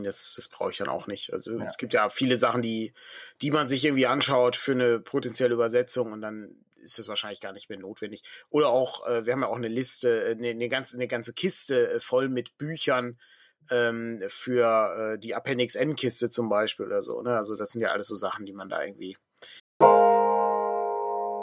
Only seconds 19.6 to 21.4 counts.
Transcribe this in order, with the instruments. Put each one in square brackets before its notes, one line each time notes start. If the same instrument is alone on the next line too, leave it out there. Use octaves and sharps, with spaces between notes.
[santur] G#3 A#4 C5 F5